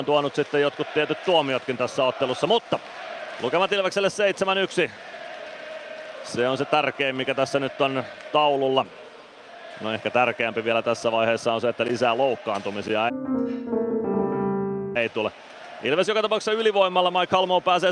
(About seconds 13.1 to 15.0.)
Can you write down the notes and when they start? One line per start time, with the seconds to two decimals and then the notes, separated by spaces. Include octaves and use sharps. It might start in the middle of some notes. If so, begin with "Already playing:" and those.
Already playing: C4 D4
13.25 C4
13.34 A#3
13.67 A#3
13.72 A3
13.91 A3
14.04 G3
14.13 A3
14.19 G3
14.32 G3